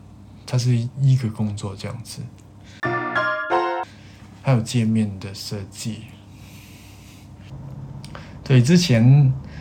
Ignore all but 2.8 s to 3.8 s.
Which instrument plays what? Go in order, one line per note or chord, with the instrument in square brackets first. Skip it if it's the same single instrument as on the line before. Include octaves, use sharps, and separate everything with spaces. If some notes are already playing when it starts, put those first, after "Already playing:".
[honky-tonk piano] B1 F4 D6 A6
D#5 C6 D6 F6 G#6
F4 A4 C5 F#5 A#5 C6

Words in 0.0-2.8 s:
它是一个工作这样子。